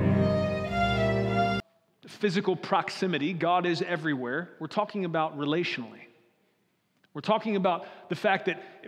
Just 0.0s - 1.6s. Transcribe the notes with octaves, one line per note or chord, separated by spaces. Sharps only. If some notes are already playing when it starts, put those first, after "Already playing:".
Already playing: G1 F2 C3 D#3 G3
D#5
C2 A#2 G3 F5
E5
F5